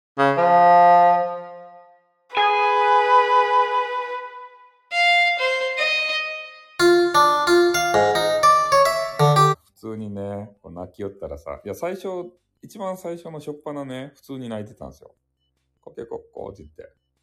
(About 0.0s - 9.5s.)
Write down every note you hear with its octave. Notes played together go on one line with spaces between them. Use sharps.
C#3
F3
G#4 B4 G#5
F5
C5
D#5
F4
D4
F4
F5
G#2
D#4
D5
C#5
E5
D3
G4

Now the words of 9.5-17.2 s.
普通にね、こう泣きよったらさ、いや、最初、一番最初のしょっぱなね、普通に泣いてたんですよ。コケコッコーって言って、